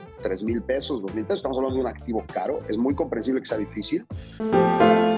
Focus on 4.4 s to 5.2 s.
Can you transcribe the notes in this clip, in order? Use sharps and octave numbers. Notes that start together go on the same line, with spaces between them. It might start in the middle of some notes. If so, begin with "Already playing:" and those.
Already playing: A3
F3 G4
A3 F4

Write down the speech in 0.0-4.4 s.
3 mil pesos, 2 mil pesos, estamos hablando de un activo caro. Es muy comprensible que sea difícil,